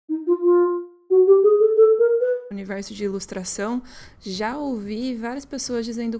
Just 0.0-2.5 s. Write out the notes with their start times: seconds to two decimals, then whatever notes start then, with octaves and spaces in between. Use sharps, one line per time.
0.09 D#4
0.27 F4
0.43 F4
1.10 F#4
1.27 G4
1.43 G#4
1.60 A4
1.77 A4
1.99 A#4
2.21 B4